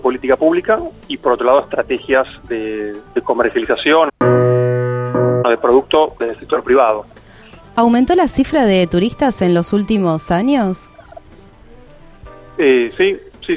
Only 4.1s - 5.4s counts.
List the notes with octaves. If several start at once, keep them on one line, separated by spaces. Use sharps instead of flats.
B2
B2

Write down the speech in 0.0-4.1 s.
política pública y por otro lado estrategias de, comercialización